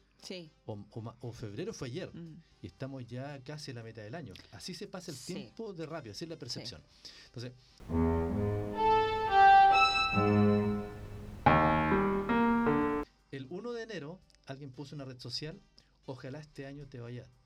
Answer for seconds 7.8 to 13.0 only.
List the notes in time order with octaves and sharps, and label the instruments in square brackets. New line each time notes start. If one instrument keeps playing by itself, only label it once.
[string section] E2
G#2
A4
G4
E6
G#2
[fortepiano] D#2
G3
A#3
D3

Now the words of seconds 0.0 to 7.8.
Sí. o, o ma- o febrero fue ayer, Mm. y estamos ya casi a la mitad del año. Así se pasa el Sí. tiempo de rápido, así es la percepción. Entonces,